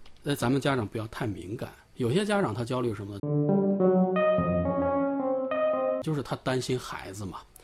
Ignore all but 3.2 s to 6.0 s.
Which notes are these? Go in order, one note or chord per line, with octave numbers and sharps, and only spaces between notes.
D3
G3
F#3
D#5
F2
C#4
C#4
C4
D#5
C4